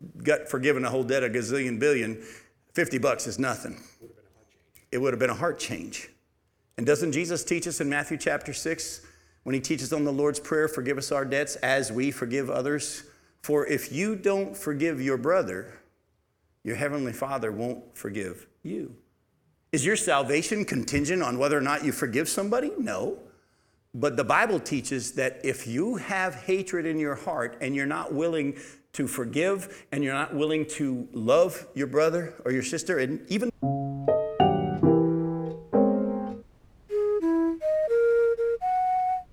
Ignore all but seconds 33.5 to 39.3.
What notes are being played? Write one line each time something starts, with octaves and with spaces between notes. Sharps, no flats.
C#3
A4 D#5
D#1 G2 F#3 G4 F#5 F7
E3 E4 G4 A#4
G#3 B3 C4 A#4 C5 C#5
G#4
E4
D#5
A#4
A#4
F#5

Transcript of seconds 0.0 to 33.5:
got forgiven a whole debt of gazillion billion. 50 bucks is nothing. It would have been a heart change. And doesn't Jesus teach us in Matthew chapter 6 when he teaches on the Lord's Prayer, forgive us our debts as we forgive others. For if you don't forgive your brother, your heavenly Father won't forgive you. Is your salvation contingent on whether or not you forgive somebody? No. But the Bible teaches that if you have hatred in your heart and you're not willing to forgive and you're not willing to love your brother or your sister, and even